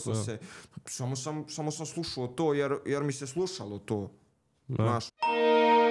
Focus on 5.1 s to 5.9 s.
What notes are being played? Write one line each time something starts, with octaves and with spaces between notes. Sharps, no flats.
A#3 D#4 A#4 D#5 A#5